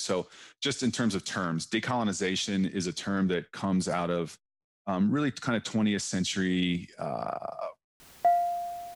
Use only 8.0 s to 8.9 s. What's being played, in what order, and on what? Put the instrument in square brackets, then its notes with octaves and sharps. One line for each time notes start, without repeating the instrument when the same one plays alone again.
[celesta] F5